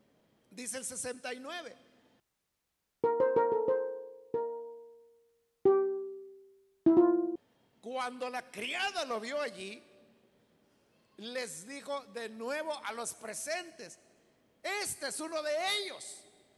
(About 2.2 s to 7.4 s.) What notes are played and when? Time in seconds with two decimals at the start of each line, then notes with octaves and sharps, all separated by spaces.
3.04 A#4
3.20 C5
3.36 A#4
3.52 A4
3.68 C5
4.34 A#4
5.65 G4
6.86 E4
6.97 F4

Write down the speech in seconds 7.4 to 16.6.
Cuando la criada lo vio allí, les dijo de nuevo a los presentes, este es uno de ellos.